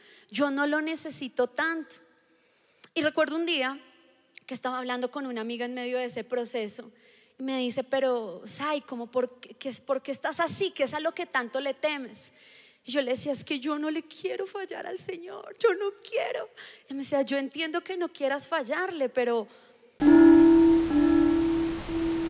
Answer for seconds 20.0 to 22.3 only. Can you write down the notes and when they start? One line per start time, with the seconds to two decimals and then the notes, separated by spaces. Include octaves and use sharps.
20.02 D4
20.07 E4
20.90 D4
20.98 E4
21.89 E4